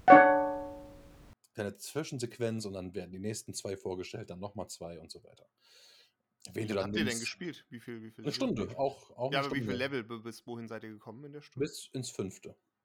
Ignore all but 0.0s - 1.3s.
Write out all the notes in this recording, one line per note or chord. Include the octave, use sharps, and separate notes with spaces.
D4 C#5 F#5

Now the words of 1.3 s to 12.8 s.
kleine Zwischensequenz und dann werden die nächsten zwei vorgestellt, dann nochmal zwei und so weiter. Wen Wie viel habt ihr denn gespielt? Wie viel, wie viel Eine Level? Stunde, auch, auch Ja, aber wie Stunde. viel Level bis wohin seid ihr gekommen in der Stunde? Bis ins fünfte.